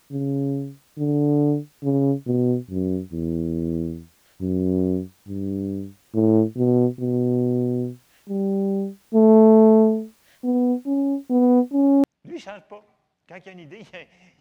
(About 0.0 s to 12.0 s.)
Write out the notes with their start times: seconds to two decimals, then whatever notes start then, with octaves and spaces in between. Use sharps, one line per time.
0.12 C#3
0.98 D3
1.84 C#3
2.27 B2
2.70 F#2
3.13 E2
4.41 F#2
5.28 G2
6.14 A2
6.57 B2
7.00 B2
8.29 G3
9.15 A3
10.44 B3
10.86 C#4
11.30 B3
11.73 C#4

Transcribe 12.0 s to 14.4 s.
Lui, il ne change pas. Quand il a une idée,